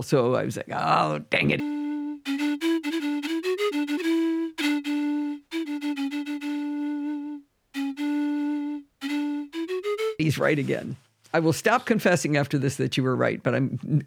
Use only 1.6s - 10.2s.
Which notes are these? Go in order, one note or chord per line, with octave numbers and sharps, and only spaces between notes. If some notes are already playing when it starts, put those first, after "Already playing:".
Already playing: D4
C#4
D4
E4
D4
E4
D4
D4
E4
F#4
G#4
D4
D4
F#4
E4
E4
D4
D4
E4
D4
D4
C#4
D4
D4
D4
C#4
D4
C#4
D4
E4
F#4
G#4
A4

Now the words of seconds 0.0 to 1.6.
so i was like oh dang it